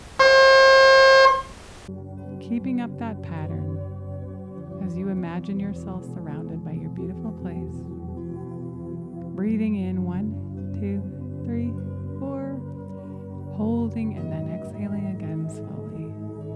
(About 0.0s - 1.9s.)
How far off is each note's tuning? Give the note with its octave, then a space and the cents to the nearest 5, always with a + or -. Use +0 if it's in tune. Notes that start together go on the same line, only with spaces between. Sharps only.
C5 +35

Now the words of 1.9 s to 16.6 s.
keeping up that pattern as you imagine yourself surrounded by your beautiful place. Breathing in one, two, three, four, holding and then exhaling again slowly.